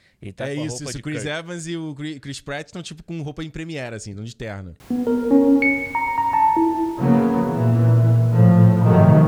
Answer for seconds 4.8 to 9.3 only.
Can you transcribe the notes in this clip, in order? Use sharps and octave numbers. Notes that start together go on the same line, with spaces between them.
B3
A#4
C#4
C#7
A#5
A#5
A5
E4
C#3 F#3 A#3 B3
A#2 E3
A2 F3
G#2 C3 D#3 F3 F#3 A3